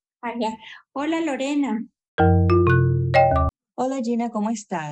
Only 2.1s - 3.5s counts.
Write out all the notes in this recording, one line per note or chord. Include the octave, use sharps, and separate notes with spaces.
F#2 F3 A#4
F4
C3 F#6
C#5 D#5 G5
D#2 D6